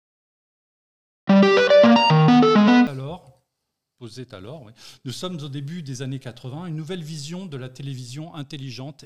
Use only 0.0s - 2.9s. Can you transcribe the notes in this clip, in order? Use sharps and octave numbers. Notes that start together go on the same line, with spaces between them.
G3
G4
B4
D5
A#3
A#5
D#3
B3
A4
G#3
B3